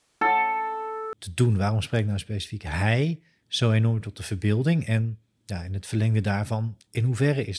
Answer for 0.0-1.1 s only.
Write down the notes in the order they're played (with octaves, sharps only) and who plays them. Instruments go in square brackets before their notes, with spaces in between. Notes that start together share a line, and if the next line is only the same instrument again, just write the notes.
[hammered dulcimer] A4